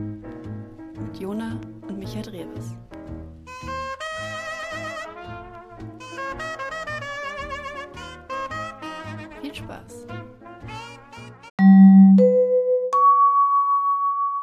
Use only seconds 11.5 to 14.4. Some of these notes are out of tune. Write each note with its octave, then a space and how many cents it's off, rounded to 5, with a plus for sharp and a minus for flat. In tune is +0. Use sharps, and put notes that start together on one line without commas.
G3 -30
B4 +30
C#6 +25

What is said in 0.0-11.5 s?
Mit Jona und Michael Drewes. Viel Spaß.